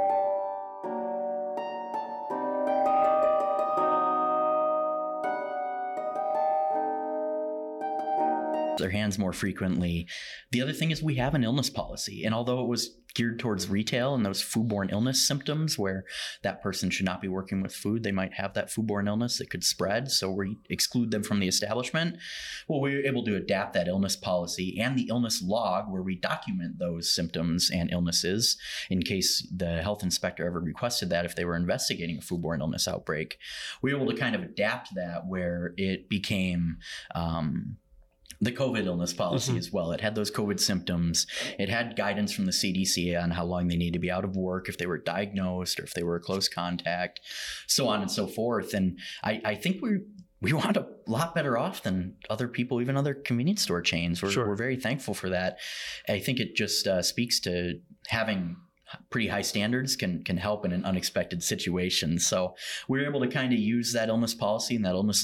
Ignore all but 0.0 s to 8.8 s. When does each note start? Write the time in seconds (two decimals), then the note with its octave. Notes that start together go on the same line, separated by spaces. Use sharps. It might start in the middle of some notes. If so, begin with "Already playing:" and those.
Already playing: G3 D4 G5
0.09 A5
0.84 F#3 A#3 D4
1.57 A#5
1.94 A5
2.30 G3 C4 D#4
2.67 G5
2.86 D#5
3.04 D5
3.23 D5
3.40 D#5
3.59 D#5
3.77 F#3 C4 D#4 D#5
5.23 G3 D4 F#5
5.97 D#5
6.15 G5
6.35 A5
6.70 A3 C4 D#4
7.81 G5
7.99 G5
8.17 F#3 A#3 D#4
8.54 A#5